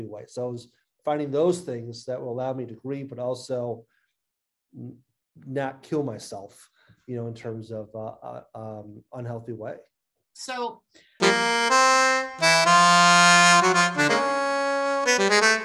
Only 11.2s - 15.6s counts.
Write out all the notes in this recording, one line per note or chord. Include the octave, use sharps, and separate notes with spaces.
F3 G3 A#3
C4
E3 E4
F3 F4
F#3 F#4
F3 F4
D3 D4
G#3 A#3 C#4
B3
G3
G#3
A3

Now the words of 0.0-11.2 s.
way. So I was finding those things that will allow me to grieve, but also not kill myself, you know, in terms of uh, uh, um, unhealthy way. So